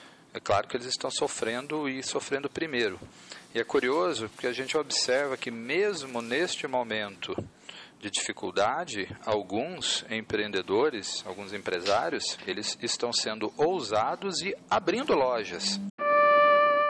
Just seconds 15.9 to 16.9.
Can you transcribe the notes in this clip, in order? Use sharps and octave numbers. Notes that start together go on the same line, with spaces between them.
D5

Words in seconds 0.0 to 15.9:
é claro que eles estão sofrendo e sofrendo primeiro. E é curioso porque a gente observa que mesmo neste momento de dificuldade, alguns empreendedores, alguns empresários, eles estão sendo ousados e abrindo lojas.